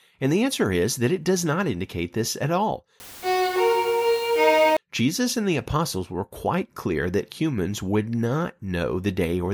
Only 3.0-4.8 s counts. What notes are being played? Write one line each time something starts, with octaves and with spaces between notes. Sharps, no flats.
F#4
A#4
A#4
D#4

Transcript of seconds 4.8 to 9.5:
Jesus and the apostles were quite clear that humans would not know the day or